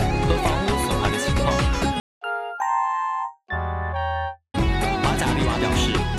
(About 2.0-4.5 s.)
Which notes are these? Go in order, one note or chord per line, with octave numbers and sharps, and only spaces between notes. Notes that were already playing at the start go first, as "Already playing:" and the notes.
G#4 A#4 F5 F6
G5 A5 A#5 C6
E2 G3 G#3 F#4 A6
C#5 G5 A#5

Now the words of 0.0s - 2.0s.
和房屋损坏的情况。